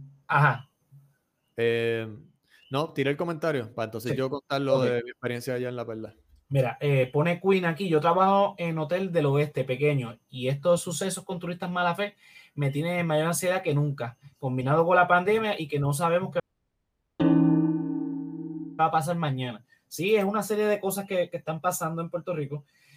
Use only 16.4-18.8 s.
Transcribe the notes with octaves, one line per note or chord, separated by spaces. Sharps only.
E3 C#4 D#4 E4